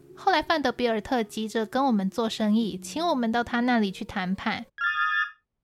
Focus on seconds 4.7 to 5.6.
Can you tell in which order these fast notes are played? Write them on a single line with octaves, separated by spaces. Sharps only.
G#6 F6 A6 D#6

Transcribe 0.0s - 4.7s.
后来，范德比尔特急着跟我们做生意，请我们到他那里去谈判。